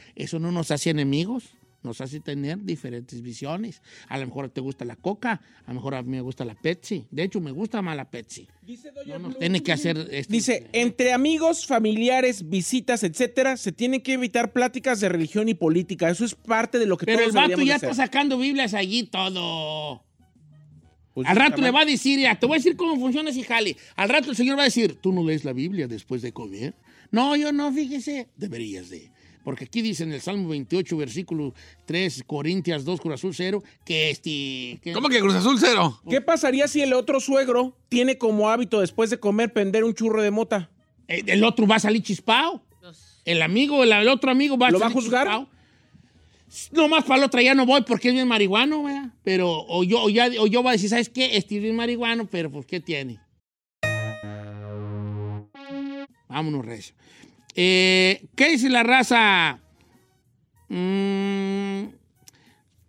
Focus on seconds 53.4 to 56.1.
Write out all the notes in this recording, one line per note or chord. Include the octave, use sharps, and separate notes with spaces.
A2 D#5
G#2
C#4